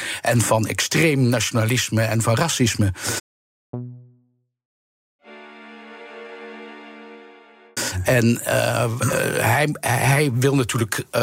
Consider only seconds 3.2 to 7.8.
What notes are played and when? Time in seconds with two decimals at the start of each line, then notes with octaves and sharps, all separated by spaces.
3.73 B2
5.24 A3 D4 F#4 A#4 F5 G#5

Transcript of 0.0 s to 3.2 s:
en van extreem nationalisme en van racisme.